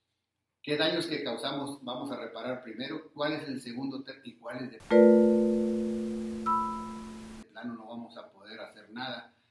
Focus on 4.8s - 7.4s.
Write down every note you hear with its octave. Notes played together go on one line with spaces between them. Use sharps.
A3 F4 A#4 B4 D5
B5 E6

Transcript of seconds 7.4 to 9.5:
plano no vamos a poder hacer nada,